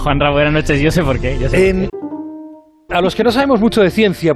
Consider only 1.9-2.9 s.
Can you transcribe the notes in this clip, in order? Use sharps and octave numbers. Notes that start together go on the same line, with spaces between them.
G4
D4
D#4